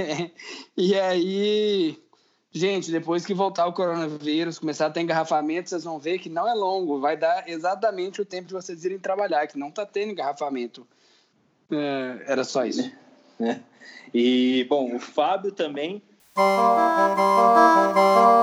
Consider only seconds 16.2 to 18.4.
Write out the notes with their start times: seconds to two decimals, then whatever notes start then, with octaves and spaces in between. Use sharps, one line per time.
16.37 G3 C6
16.57 A#3
16.77 E4
16.97 G3
17.17 G3 C6
17.37 A#3
17.56 E4
17.75 G3
17.95 G3 C6
18.15 A#3